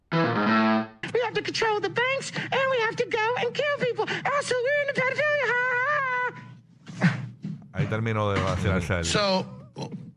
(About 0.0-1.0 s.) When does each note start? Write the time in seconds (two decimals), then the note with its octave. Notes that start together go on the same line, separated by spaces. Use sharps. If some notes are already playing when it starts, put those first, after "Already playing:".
0.13 E3
0.24 A#2
0.35 G#2
0.46 A2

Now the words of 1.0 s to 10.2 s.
We have to control the banks, and we have to go and kill people. Also, we're in the pedophilia. Ahí termino de vacilarse a él. So,